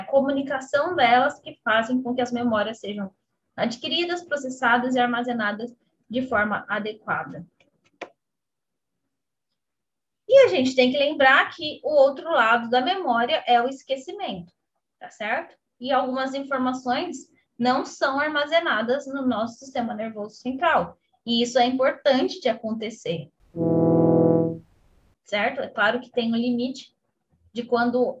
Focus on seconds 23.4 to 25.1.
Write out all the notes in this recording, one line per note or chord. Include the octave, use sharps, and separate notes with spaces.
G#2 B2 E3